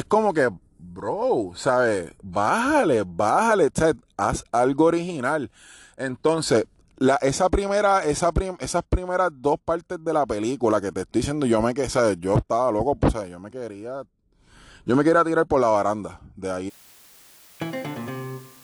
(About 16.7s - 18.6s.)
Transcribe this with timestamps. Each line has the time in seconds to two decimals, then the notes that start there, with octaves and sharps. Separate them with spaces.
17.61 E3
17.73 C4
17.85 D3
17.96 A#2
18.08 C3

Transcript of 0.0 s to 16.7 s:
es como que, bro, ¿sabes? Bájale, bájale, haz algo original. Entonces, la, esa primera, esa esas primeras dos partes de la película que te estoy diciendo, yo me que, ¿sabes? Yo estaba loco, pues, yo me quería, yo me quería tirar por la baranda de ahí,